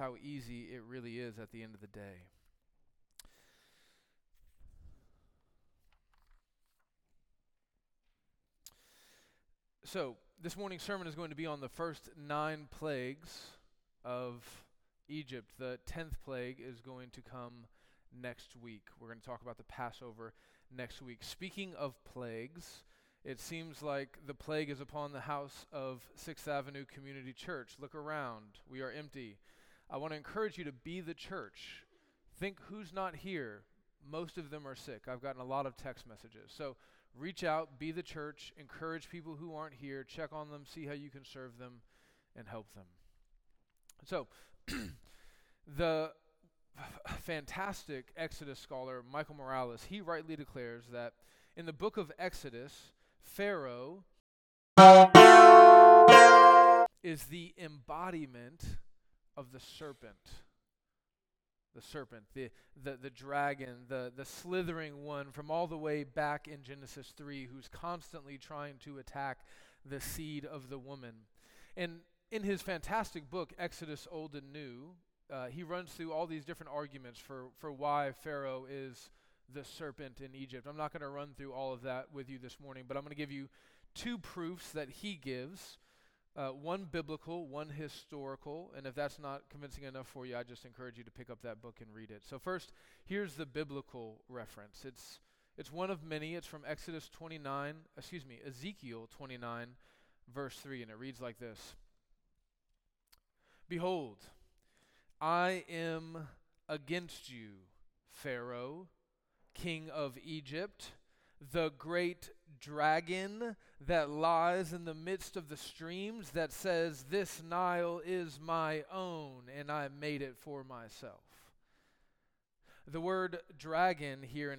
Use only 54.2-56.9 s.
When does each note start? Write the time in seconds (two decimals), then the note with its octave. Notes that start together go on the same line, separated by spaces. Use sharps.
54.78 F#3
55.15 A3 F4 F#4
56.08 A#3 C5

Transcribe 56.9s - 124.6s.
is the embodiment of the serpent the serpent, the, the, the dragon, the, the slithering one from all the way back in Genesis 3, who's constantly trying to attack the seed of the woman. And in his fantastic book, Exodus Old and New, uh, he runs through all these different arguments for, for why Pharaoh is the serpent in Egypt. I'm not going to run through all of that with you this morning, but I'm going to give you two proofs that he gives uh, one biblical, one historical, and if that's not convincing enough for you, I just encourage you to pick up that book and read it. So first, here's the biblical reference. It's it's one of many. It's from Exodus 29, excuse me, Ezekiel 29, verse 3, and it reads like this Behold, I am against you, Pharaoh, king of Egypt the great dragon that lies in the midst of the streams that says, This Nile is my own, and I made it for myself. The word dragon here in